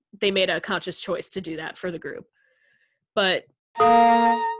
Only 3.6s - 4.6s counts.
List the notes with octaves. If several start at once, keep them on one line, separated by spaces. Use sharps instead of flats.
A#3 A4 F5 A#5 D#6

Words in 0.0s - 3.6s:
they made a conscious choice to do that for the group but